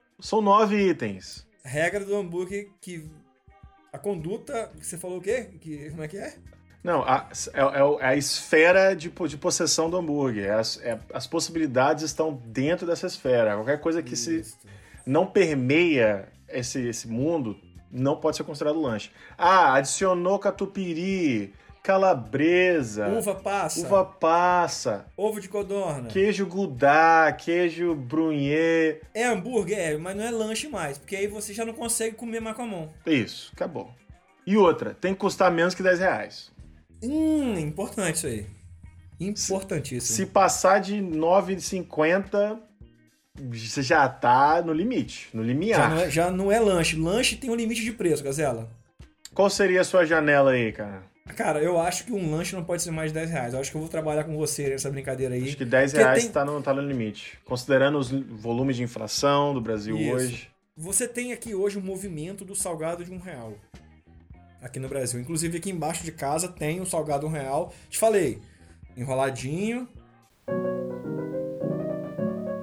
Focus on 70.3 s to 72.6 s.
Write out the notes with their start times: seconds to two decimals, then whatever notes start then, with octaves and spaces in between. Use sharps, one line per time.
70.48 B2 F#3 C#5
70.64 C#5
70.75 C5
70.90 B4
71.04 C3 D#3 G3 A#4
71.18 B4
71.32 C5
71.60 C3 D#3 F#3 C#5
71.70 D5
71.79 D#5
71.90 D5
72.04 D5
72.18 A2 F#3 C#5
72.27 D5
72.37 D#5
72.46 C#5